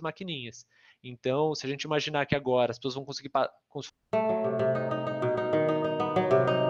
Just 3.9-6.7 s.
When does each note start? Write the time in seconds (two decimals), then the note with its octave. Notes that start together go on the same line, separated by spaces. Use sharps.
4.13 A3
4.29 F#3
4.44 C3
4.59 C3
4.75 D#4
4.91 D#4
5.07 D#4
5.22 B2
5.37 D#4
5.53 D#3
5.68 D#4
5.84 D#4
6.00 B3
6.16 F#3
6.31 C3
6.47 D#4